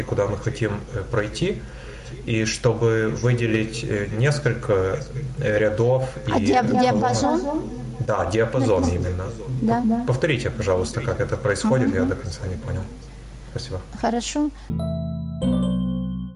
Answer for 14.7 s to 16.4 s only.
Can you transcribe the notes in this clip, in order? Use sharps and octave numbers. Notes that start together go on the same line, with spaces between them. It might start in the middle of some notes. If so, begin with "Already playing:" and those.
Already playing: E2 C3 E3 A3
E5
C2 C3 F#3 B3 C5
D5
C5